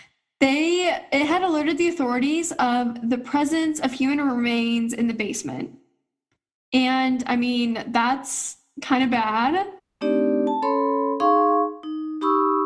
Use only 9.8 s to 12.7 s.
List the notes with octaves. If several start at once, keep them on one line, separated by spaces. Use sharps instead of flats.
A3 C4 D4 D#4 G4 D5
A5
C#4 A4 C#5 B5 C6
D#4 G#4 F5 C6 C#6
D#4
D#4 G4 B5 C#6 D#6 E6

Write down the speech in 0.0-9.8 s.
They it had alerted the authorities of the presence of human remains in the basement. And I mean, that's kind of bad.